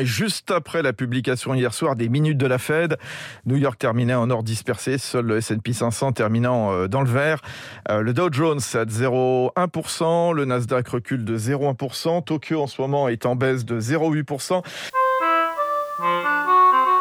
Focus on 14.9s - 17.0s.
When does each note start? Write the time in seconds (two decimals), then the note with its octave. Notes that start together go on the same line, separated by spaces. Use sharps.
14.94 C5
15.21 E4
15.57 D5
16.01 F3
16.24 D4
16.46 F#4
16.72 C4
16.85 F#4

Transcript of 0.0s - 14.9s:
Et juste après la publication hier soir des minutes de la Fed, New York terminait en or dispersé, seul le S&P 500 terminant euh, dans le vert. Euh, le Dow Jones à 0,1%, le Nasdaq recule de 0,1%. Tokyo en ce moment est en baisse de 0,8%.